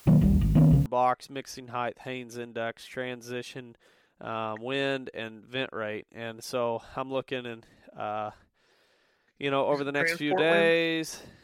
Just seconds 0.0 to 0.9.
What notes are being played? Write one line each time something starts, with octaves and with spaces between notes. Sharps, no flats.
B2 D#3 F#3 A#3
D#1 G#1 D2 G3
G#1
D#3 A#3 B3 C#4
A#1 C#3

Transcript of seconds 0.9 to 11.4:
box mixing height, Haines index, transition, um, wind, and vent rate. And so I'm looking and, uh, you know, over the next few days.